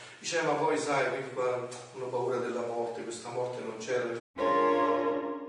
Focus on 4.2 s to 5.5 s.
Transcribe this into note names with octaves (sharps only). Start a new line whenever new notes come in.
C#4 D4 F4 G#4 A#4 C#5